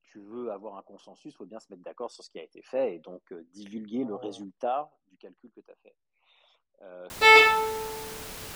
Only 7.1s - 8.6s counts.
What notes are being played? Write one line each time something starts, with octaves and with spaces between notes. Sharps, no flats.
A4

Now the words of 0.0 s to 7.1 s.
tu veux avoir un consensus, il faut bien se mettre d'accord sur ce qui a été fait et donc euh, divulguer le résultat du calcul que tu as fait. Euh,